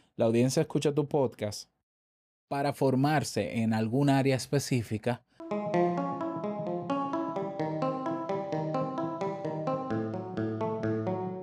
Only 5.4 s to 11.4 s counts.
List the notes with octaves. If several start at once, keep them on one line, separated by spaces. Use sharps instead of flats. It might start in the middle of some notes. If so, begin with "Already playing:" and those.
Already playing: E4
G#3
F3
C#4
E4
G#3
F3
C#4
E4
G3
D#3
C4
E4
G3
D#3
C4
E4
G3
D#3
C4
A2
F#3
A2
A3
A2
F#3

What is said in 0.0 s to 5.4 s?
la audiencia escucha tu podcast para formarse en algún área específica,